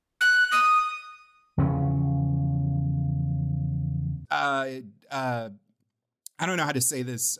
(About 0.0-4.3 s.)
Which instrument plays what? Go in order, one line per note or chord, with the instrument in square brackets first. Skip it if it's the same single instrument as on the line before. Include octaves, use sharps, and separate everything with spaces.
[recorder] F#6
D#6
[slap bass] E2 C#3 F3 C#4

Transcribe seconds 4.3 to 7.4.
Uh, uh, I don't know how to say this.